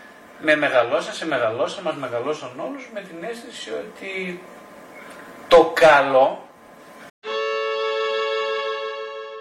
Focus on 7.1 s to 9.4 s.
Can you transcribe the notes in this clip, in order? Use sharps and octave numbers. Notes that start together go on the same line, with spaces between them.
A4 C#5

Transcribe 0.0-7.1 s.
με μεγαλώσαν, σε μεγαλώσαν, μας μεγαλώσαν όλους με την αίσθηση ότι το καλό